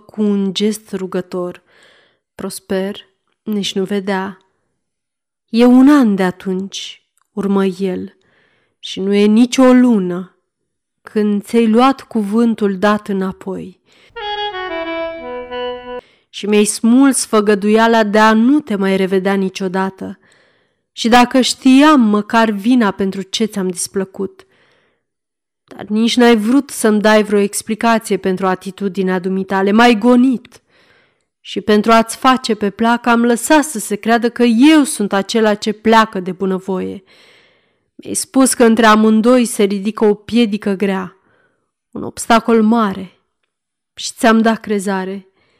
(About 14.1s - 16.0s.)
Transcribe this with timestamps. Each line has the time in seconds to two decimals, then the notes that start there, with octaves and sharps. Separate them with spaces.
14.16 A#4
14.21 G#4
14.36 G#4
14.53 F#4
14.69 E4
14.85 E4
15.18 B3
15.50 B3
15.82 B3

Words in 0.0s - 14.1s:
cu un gest rugător. Prosper nici nu vedea. E un an de atunci, urmă el, și nu e nici o lună când ți-ai luat cuvântul dat înapoi